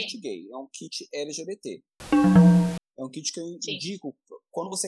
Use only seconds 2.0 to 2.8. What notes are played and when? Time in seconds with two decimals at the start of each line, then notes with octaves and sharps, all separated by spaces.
2.12 D4
2.24 F#3
2.36 F3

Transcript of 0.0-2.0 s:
kit gay, é um kit LGBT.